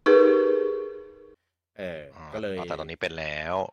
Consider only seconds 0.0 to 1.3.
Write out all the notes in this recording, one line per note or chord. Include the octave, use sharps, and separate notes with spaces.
D#4 G4 G#4 A#4 B4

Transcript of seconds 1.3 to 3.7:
เอออ๋อก็เลยอ๋อแต่ตอนนี้เป็นแล้ว